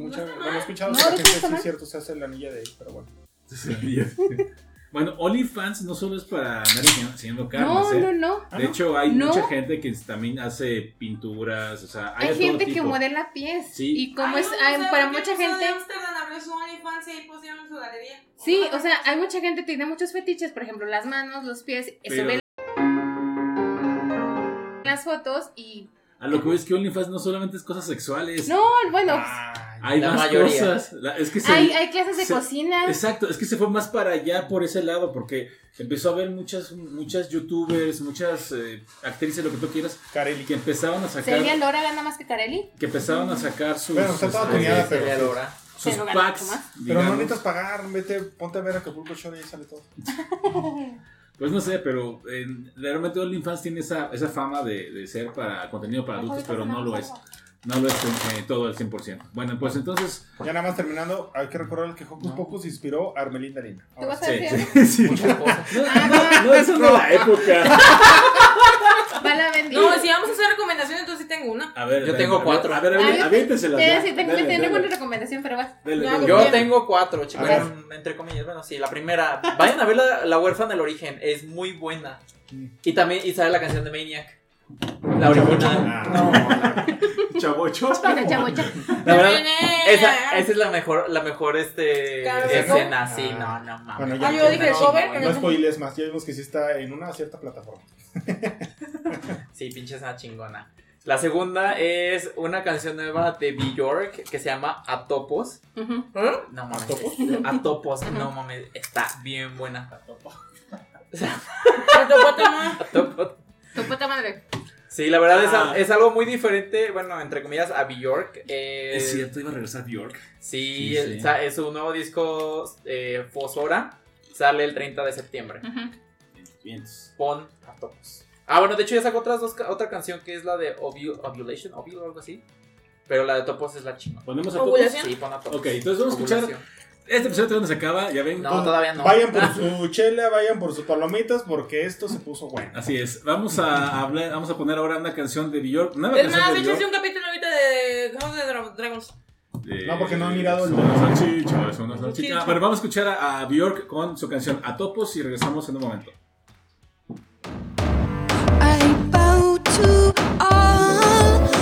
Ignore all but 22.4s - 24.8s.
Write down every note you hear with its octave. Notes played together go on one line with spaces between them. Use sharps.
C5
A#4
C#3 F4 G#4
C#3
C#3
C#3
G3 G4 A#4
C#3
G#4 C5
C#3
C5 D#5
A#3
G3 G#4 C5